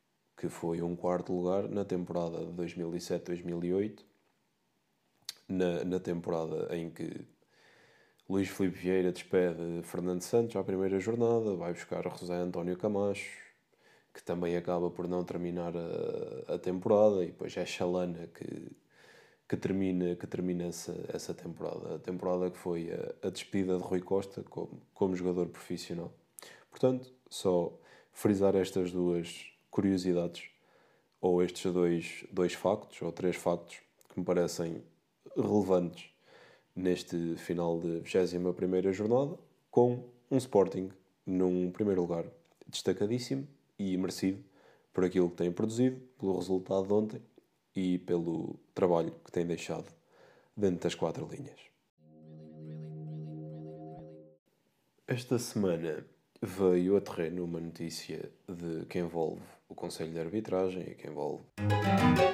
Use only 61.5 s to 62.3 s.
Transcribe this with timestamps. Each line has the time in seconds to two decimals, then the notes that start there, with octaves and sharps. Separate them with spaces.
61.58 G#2
61.70 G#4 B4
61.82 F#3 G3 E4
61.97 F2 D#3 B3
62.16 F#4 G4 C#5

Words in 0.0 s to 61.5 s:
que foi um quarto lugar na temporada de 2007-2008, na, na temporada em que Luís Filipe Vieira despede Fernando Santos à primeira jornada, vai buscar José António Camacho, que também acaba por não terminar a, a temporada, e depois é Chalana que, que termina, que termina essa, essa temporada. A temporada que foi a, a despedida de Rui Costa como, como jogador profissional. Portanto, só frisar estas duas curiosidades, ou estes dois, dois factos, ou três factos, que me parecem relevantes neste final de 21 jornada, com um Sporting num primeiro lugar destacadíssimo e merecido por aquilo que tem produzido, pelo resultado de ontem e pelo trabalho que tem deixado dentro das quatro linhas. Esta semana veio a terreno uma notícia de que envolve o Conselho de Arbitragem e que envolve